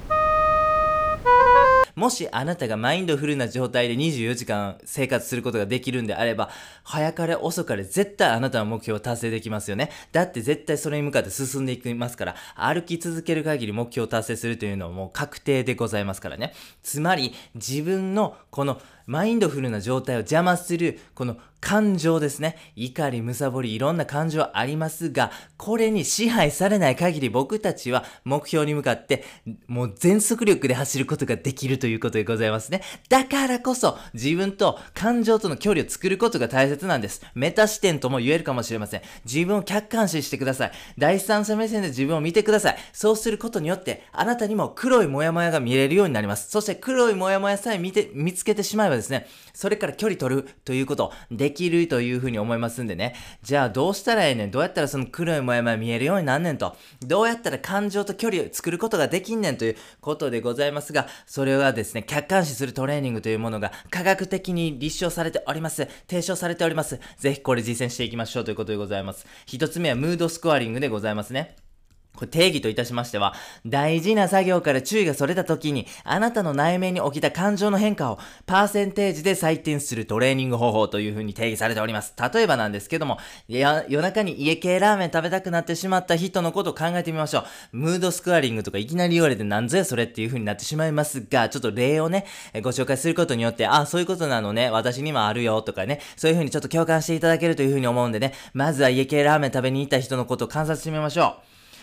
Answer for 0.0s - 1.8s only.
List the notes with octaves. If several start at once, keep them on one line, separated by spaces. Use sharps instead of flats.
D#5
B4
C5
B4
C#5
C5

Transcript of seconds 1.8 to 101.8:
もしあなたがマインドフルな状態で24時間生活することができるんであれば、早かれ遅かれ絶対あなたの目標を達成できますよね。だって絶対それに向かって進んでいきますから、歩き続ける限り目標を達成するというのはもう確定でございますからね。つまり、自分のこのマインドフルな状態を邪魔する、この感情ですね。怒り、むさぼり、いろんな感情ありますが、これに支配されない限り僕たちは目標に向かって、もう全速力で走ることができるということでございますね。だからこそ、自分と感情との距離を作ることが大切なんです。メタ視点とも言えるかもしれません。自分を客観視してください。第三者目線で自分を見てください。そうすることによって、あなたにも黒いモヤモヤが見れるようになります。そして黒いモヤモヤさえ見て、見つけてしまえばですね、それから距離取るということ、でできるというふうに思いますんでね。じゃあどうしたらええねん？どうやったらその黒いもやもや見えるようになんねんと。どうやったら感情と距離を作ることができんねんということでございますが、それはですね、客観視するトレーニングというものが科学的に立証されております。提唱されております。ぜひこれ実践していきましょうということでございます。一つ目はムードスコアリングでございますね。これ定義といたしましては、大事な作業から注意がそれた時に、あなたの内面に起きた感情の変化を、パーセンテージで採点するトレーニング方法という風に定義されております。例えばなんですけども、夜中に家系ラーメン食べたくなってしまった人のことを考えてみましょう。ムードスクワリングとかいきなり言われてなんぞやそれっていう風になってしまいますが、ちょっと例をね、ご紹介することによって、あ、そういうことなのね、私にもあるよとかね、そういう風にちょっと共感していただけるという風に思うんでね、まずは家系ラーメン食べに行った人のことを観察してみましょう。